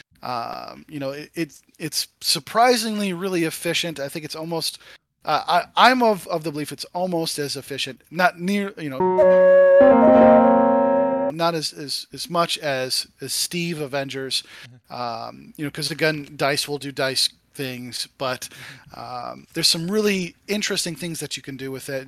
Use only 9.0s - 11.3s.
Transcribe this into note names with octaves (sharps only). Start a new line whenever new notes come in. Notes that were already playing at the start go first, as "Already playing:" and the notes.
Already playing: F#3
D#5
C#5
C4
A#3
D#5
C4
A#3
C4
C#5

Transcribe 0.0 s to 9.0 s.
Um, you know, it, it's it's surprisingly really efficient. I think it's almost uh, I I'm of, of the belief it's almost as efficient, not near you know